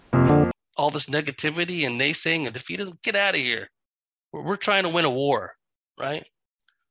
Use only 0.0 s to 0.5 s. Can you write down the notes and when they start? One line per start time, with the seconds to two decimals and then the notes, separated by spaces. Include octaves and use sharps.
0.13 F2 C3 F3 A#3
0.29 D3